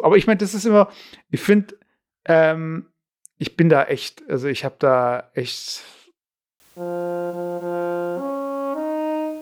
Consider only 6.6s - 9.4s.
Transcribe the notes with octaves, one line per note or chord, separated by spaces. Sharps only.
F3
F3
F3
C#4
D#4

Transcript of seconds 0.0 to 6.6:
Aber ich meine, das ist immer, ich finde, ähm, ich bin da echt, also ich habe da echt,